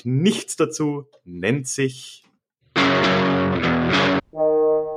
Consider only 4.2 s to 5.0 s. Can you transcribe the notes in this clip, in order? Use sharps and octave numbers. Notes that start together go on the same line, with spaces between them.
D#3